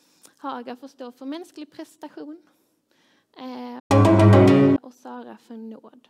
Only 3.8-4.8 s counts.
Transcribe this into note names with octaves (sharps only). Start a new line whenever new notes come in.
G#2 C#4
G#2 E4
G#2 E4
B2 C#4
C#3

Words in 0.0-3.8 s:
Hagar får stå för mänsklig prestation Eh,